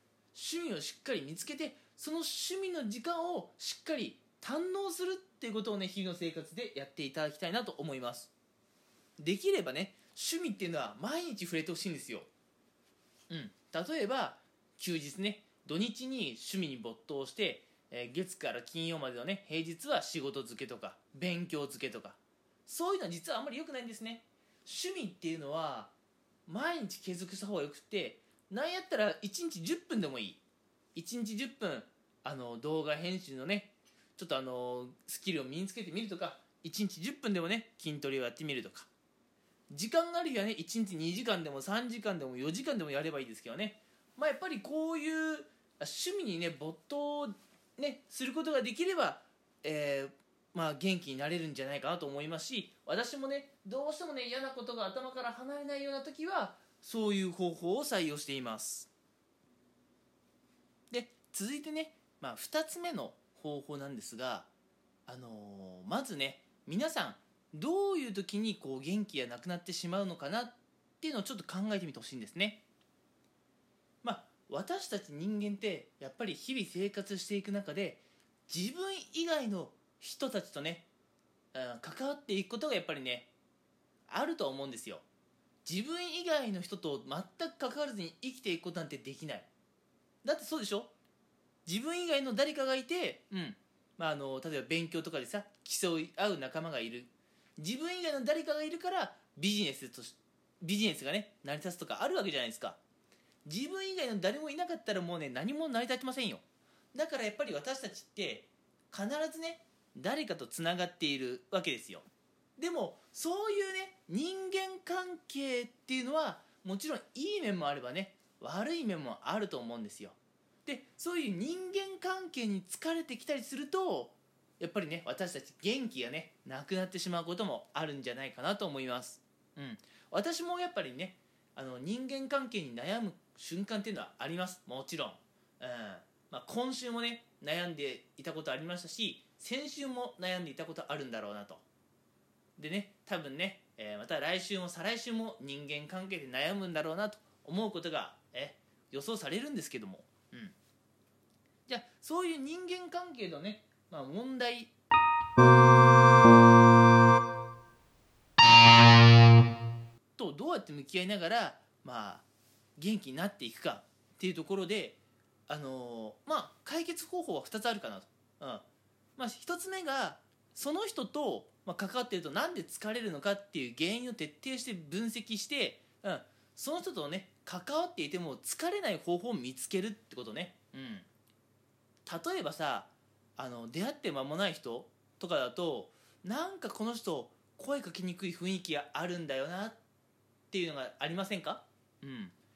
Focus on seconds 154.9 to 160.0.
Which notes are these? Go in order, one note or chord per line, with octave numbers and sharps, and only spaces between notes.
A#5 D#6
B2 A#3 C5 D6
A#2
A#2 A#5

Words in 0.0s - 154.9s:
趣味をしっかり見つけてその趣味の時間をしっかり堪能するっていうことをね日々の生活でやっていただきたいなと思います。できればね趣味っていうのは毎日触れてほしいんですよ。うん。例えば休日ね土日に趣味に没頭して、えー月から金曜までのね平日は仕事漬けとか勉強漬けとか。そういうのは実はあんまり良くないんですね。趣味っていうのは 毎日継続した方がよくてなんやったら1日10分でもいい。1日10分 あの動画編集のね ちょっとあのスキルを身につけてみるとか1日10分でもね筋トレをやってみるとか。時間がある日はね1日2時間でも3時間でも4時間でもやればいいですけどね。まあやっぱりこういう趣味にね没頭ねすることができれば、えーまあ元気になれるんじゃないかなと思いますし私もねどうしてもね嫌なことが頭から離れないような時はそういう方法を採用しています。で続いてね、まあ、2つ目の方法なんですが、あのーまずね皆さんどういう時にこう元気がなくなってしまうのかなっていうのをちょっと考えてみてほしいんですね。私たち人間ってやっぱり日々生活していく中で自分以外の人たちとねうん、関わっていくことがやっぱりねあると思うんですよ。自分以外の人と全く関わらずに生きていくことなんてできない。だってそうでしょ？自分以外の誰かがいて、うん。まあ、あの例えば勉強とかでさ競い合う仲間がいる。自分以外の誰かがいるからビジネスとビジネスがね成り立つとかあるわけじゃないですか。自分以外の誰もいなかったらもうね何も成り立ちませんよ。だからやっぱり私たちって必ずね誰かとつながっているわけですよ。でもそういうね人間関係っていうのはもちろんいい面もあればね悪い面もあると思うんですよ。でそういう人間関係に疲れてきたりするとやっぱりね私たち元気がねなくなってしまうこともあるんじゃないかなと思います。うん。私もやっぱりねあの人間関係に悩む瞬間っていうのはあります。もちろん、うん。まあ、今週もね悩んでいたことありましたし先週も悩んでいたことあるんだろうなと。でね多分ね、えー、また来週も再来週も人間関係で悩むんだろうなと思うことがえ予想されるんですけども、うん、じゃあそういう人間関係のね、まあ、問題